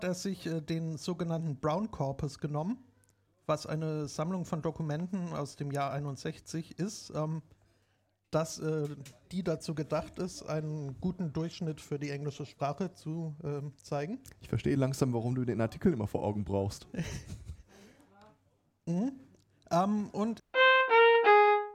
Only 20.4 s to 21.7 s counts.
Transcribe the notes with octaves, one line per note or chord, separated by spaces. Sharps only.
C5
A#4
G#4